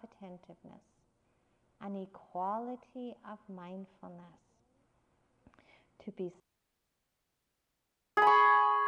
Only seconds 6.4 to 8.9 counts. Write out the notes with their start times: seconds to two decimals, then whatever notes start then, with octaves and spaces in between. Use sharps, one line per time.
8.17 G#4
8.22 B5
8.27 C#6